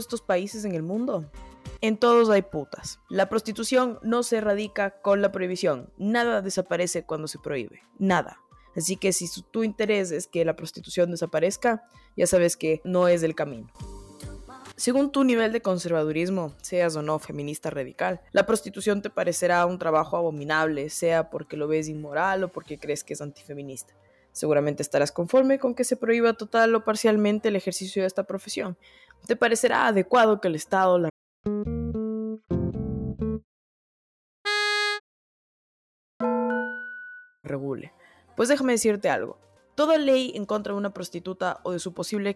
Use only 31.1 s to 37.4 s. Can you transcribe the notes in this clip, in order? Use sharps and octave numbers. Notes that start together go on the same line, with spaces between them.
G#3
D#2 A#3
A3
E2 A2 C3 F3
E1 C2 A3
D#2 A3
G#4
A#3 B4 A5
F#6